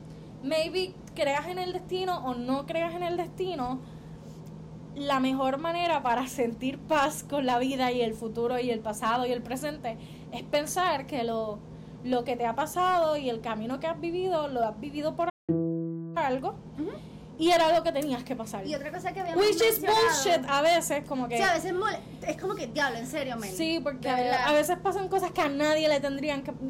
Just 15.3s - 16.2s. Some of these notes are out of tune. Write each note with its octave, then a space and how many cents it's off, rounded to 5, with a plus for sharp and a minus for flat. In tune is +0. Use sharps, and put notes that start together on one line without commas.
E3 +5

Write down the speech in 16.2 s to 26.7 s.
algo. Y era algo que tenías que pasar. Y otra cosa que habíamos Which is bullshit a veces, como que... Sí, a veces mole- es como que, diablo, en serio, men. Sí, porque a veces pasan cosas que a nadie le tendrían que,